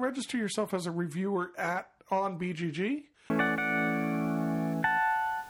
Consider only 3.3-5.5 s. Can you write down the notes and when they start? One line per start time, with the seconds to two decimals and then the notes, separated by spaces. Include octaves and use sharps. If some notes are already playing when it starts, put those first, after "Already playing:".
Already playing: E3 A3 C#4
3.39 D5 F#5
3.58 D5 F#5
4.84 F#5 A5